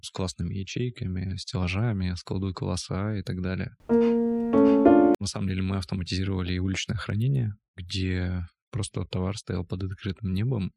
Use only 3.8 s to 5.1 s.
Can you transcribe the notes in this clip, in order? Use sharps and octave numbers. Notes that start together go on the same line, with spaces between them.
A#3
A3 C#4
D4 F4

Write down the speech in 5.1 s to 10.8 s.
На самом деле мы автоматизировали и уличное хранение, где просто товар стоял под открытым небом,